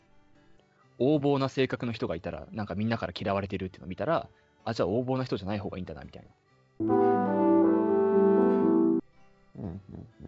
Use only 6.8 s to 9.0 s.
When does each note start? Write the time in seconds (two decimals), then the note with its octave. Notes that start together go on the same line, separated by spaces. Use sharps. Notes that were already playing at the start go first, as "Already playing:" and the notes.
Already playing: A2
6.89 B3 G4
7.14 G3
7.26 D4
7.39 E4
7.63 A3 B4
7.88 G4
8.12 G3
8.38 B3
8.62 E3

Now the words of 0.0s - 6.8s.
横暴な性格の人がいたら、なんかみんなから嫌われてるっていうのを見たら、あ、じゃあ横暴な人じゃない方がいいんだな、みたい